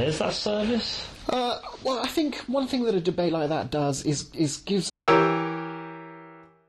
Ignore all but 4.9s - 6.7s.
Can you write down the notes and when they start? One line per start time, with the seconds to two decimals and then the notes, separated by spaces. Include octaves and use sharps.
5.08 E3 G4 A#4 C#5 G5 E6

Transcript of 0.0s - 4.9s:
Is that service? Uh, well, I think one thing that a debate like that does is is gives